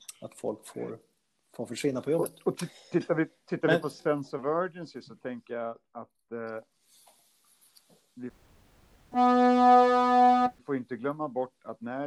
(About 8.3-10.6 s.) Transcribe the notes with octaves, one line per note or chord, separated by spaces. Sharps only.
B3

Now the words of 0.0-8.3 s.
att folk får, får försvinna på jobbet. Och, och tittar vi, tittar Men, vi på sense of urgency så tänker jag att eh, vi